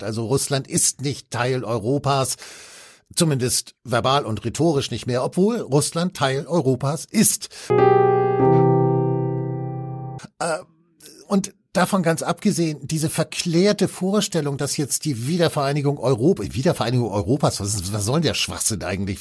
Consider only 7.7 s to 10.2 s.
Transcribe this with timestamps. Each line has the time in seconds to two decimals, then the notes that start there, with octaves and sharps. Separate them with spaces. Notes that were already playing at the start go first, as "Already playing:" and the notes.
Already playing: B2 F#3 G#4
7.78 G4
8.40 C3 E3 G4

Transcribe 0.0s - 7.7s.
Also Russland ist nicht Teil Europas, zumindest verbal und rhetorisch nicht mehr, obwohl Russland Teil Europas ist.